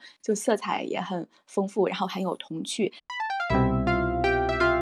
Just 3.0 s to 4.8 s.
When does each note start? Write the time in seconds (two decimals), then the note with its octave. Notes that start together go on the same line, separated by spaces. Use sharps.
3.10 B5
3.20 A5
3.30 G5
3.40 F5
3.50 C2 B2 G3 C4 E4 E5
3.87 F4 F5
4.24 G4 G5
4.49 E5
4.60 F4 F5